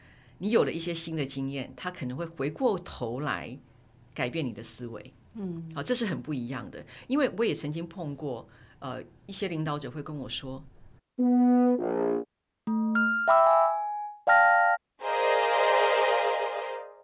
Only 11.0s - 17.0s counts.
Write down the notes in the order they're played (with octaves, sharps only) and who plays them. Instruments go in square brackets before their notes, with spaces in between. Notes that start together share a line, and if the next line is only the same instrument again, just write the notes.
[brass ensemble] B3
A#1
[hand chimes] A3
F6
E5 G5 B5 D6 E6
G#5
D5 F5 G5 A5 F6 A#6
[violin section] G#4 A#4 C5 D5 D#5 F5